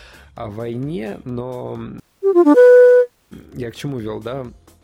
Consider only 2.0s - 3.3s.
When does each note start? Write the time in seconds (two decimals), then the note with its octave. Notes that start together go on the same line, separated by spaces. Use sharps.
2.23 G4
2.34 F4
2.45 D4
2.56 B4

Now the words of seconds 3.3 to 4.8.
я к чему вел, да,